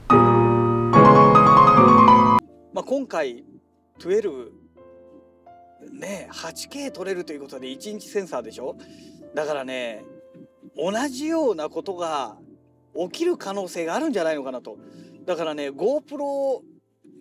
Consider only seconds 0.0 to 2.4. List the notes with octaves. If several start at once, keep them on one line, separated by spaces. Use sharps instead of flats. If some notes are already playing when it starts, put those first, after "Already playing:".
A#2 G3 A#3 D#6
C#3 E3 G#3 B3 C#6
C6
C#6
D#6
C#6
C6
D#6
A2 F#3 B3 D6
C#6
C6
B5